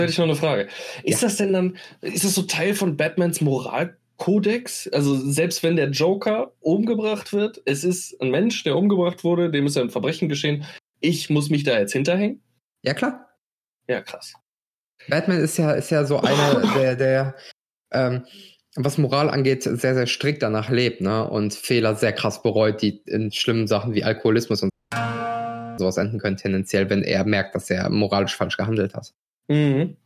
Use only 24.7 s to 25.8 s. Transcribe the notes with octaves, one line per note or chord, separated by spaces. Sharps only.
A#2 A#3